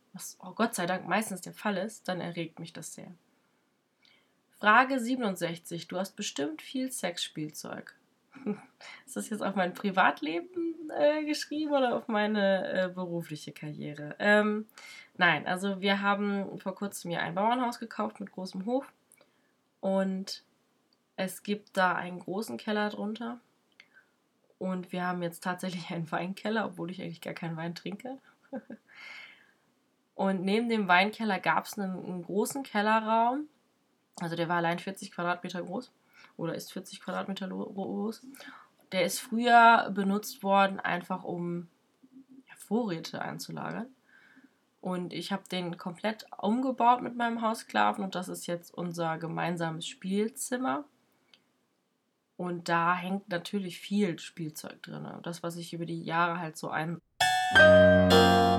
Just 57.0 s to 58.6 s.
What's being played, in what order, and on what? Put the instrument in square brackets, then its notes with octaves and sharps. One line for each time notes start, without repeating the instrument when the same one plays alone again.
[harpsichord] F#5 G#5 A5
[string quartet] F#2 [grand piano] D#5 G6
[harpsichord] A#3 C4 F4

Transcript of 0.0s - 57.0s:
was oh Gott sei Dank meistens der Fall ist, dann erregt mich das sehr. Frage 67. Du hast bestimmt viel Sexspielzeug. Ist das jetzt auf mein Privatleben äh, geschrieben oder auf meine äh, berufliche Karriere? Ähm, nein, also wir haben vor kurzem hier ein Bauernhaus gekauft mit großem Hof und es gibt da einen großen Keller drunter und wir haben jetzt tatsächlich einen Weinkeller, obwohl ich eigentlich gar keinen Wein trinke. Und neben dem Weinkeller gab es einen, einen, großen Kellerraum. Also der war allein 40 Quadratmeter groß. Oder ist 40 Quadratmeter groß. Der ist früher benutzt worden, einfach um Vorräte einzulagern. Und ich habe den komplett umgebaut mit meinem Haussklaven und das ist jetzt unser gemeinsames Spielzimmer. Und da hängt natürlich viel Spielzeug drin. Das, was sich über die Jahre halt so ein